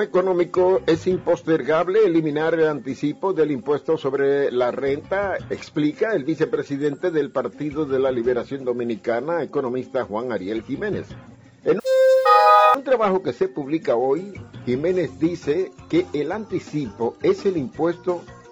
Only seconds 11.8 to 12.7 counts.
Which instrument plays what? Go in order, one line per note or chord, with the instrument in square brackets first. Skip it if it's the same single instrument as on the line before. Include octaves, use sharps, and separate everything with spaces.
[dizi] C5
[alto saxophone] B4 [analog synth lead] D#5 [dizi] G#5
[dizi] G5 [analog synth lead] D#6